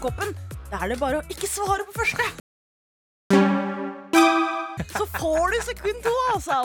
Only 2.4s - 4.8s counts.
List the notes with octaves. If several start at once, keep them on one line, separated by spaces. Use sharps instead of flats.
G3 C#4
E4 G5 D6 D#6